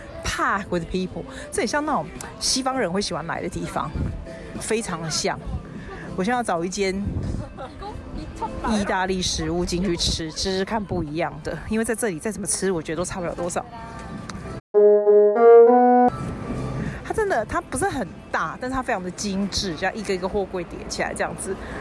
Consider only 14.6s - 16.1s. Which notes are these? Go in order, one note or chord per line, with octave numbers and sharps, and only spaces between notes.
G#3
G#3
A#3
B3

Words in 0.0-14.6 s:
pack with people。这也像那种西方人会喜欢来的地方，非常的像。我现在要找一间意大利食物进去吃，吃吃看不一样的，因为在这里再怎么吃，我觉得都差不了多少。